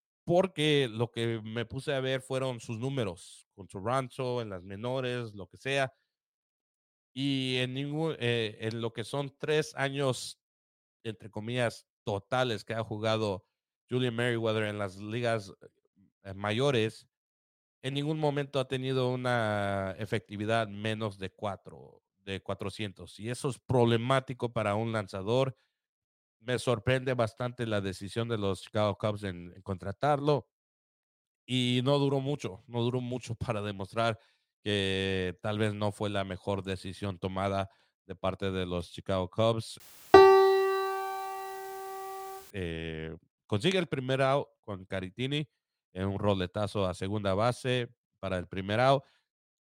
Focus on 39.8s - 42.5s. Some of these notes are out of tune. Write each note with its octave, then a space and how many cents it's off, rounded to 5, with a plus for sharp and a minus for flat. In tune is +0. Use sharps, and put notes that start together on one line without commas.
G4 -30 A5 +0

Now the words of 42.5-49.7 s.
Eh, Consigue el primer out con Caritini en un roletazo a segunda base para el primer out.